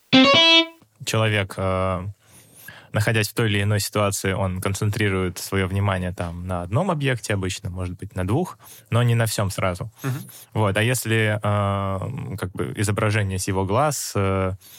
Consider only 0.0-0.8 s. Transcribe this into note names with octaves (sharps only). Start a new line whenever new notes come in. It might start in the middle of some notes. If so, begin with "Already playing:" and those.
C4
C#5
E4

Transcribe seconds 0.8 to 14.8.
человек находясь в той или иной ситуации, он концентрирует свое внимание там на одном объекте обычно, может быть, на двух, но не на всем сразу. Uh-huh. Вот. А если э, как бы изображение с его глаз, э,